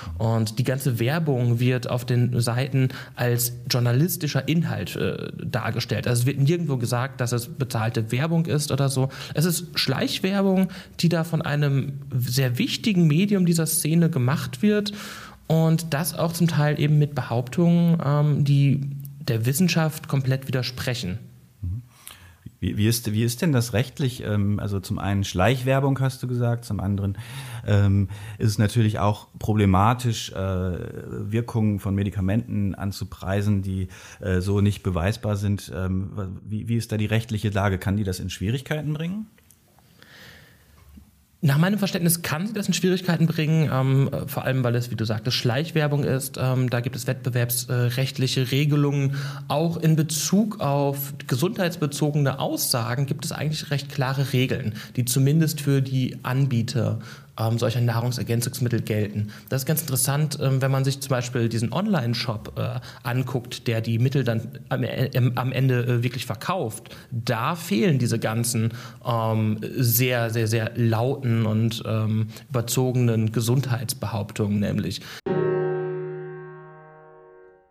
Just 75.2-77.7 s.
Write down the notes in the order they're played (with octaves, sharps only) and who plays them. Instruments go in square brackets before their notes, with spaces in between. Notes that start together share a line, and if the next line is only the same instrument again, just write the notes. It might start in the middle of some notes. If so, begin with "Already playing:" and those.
[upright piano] D#3 F#3